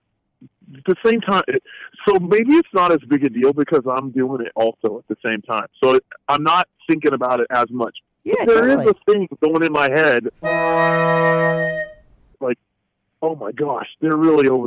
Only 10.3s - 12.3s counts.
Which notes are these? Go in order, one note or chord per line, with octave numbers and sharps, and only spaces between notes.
E3 D#5